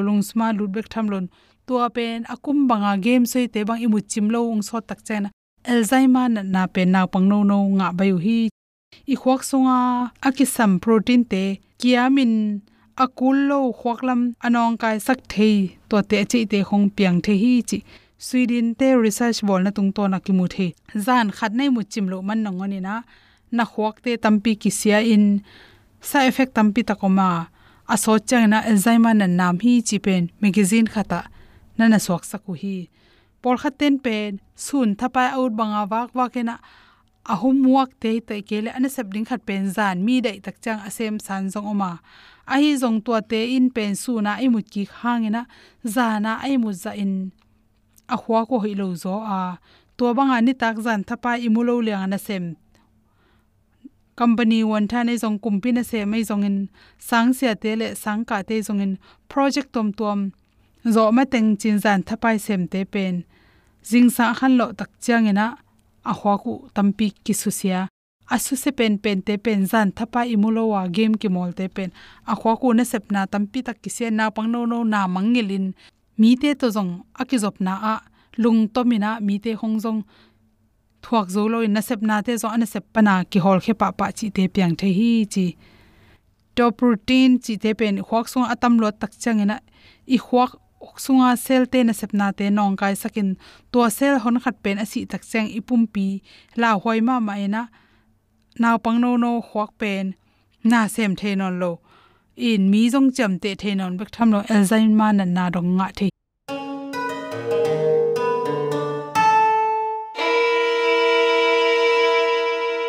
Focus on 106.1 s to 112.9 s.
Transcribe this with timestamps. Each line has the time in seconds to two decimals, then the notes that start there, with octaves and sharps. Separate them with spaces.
106.48 C#4
106.93 B4
107.09 D#5
107.31 A#2
107.51 G#3
107.65 D#3
108.16 B3
108.45 D3
108.72 D4
109.15 A4
110.15 E4 A#4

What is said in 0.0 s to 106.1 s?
lung sma lut bek tham lon tua pen akum banga game soi te bang imu chim lo ung so tak chen alzheimer na na pe na pang no no nga bayu hi. I khwak songa akisam protein te kiamin akul lo khwaklam anong kai sak thei to te chi te khong piang the hi chi. Sweden te research bol na tung to na ki mu the. Zan khat nei mu chim lo man nong ani na. Na khwak te tampi ki sia in. Sa effect tampi takoma aso chang na alzheimer na nam hi chi pen magazine khata. Na na swak saku hi por khaten pen sun thapa out banga wak wakena ahum muak te te kele an sep ding khat pen zan. Mi dai tak chang asem san zong oma. A hi zong tua te in pen su na i mu ki khangena zana ai mu za in a khwa ko hi lo zo a. To banga ni tak zan thapa i mu lo le ana sem. Company wan tha nei zong kumpi na se mai zong in sang sia te le sang ka te zong in project tom tom zo ma teng chin zan thapai sem te pen. Jing sa khan lo tak chang ina a hwa ku tampi ki su sia. A su se pen pen te pen zan thapa imulo wa game ki mol te pen. A hwa ku na sep na tampi tak ki se na pang no no na mangilin mi te to zong, a ki zop na a. Lung to mi na mi te hong zong. Thuak zo lo na sep na te zo an sep pana ki hol khe pa pa chi te piang the hi chi. To protein chi te pen hwak song atam lo tak chang ina i hwak sunga sel te na sepna te nong kai sakin. To sel hon khat pen asi tak cheng ipum pi. La hoi ma ma ina naw pang no no khwak pen. Na sem the non lo. In mi jong cham te the non. Bek tham lo alzheimer na na dong nga the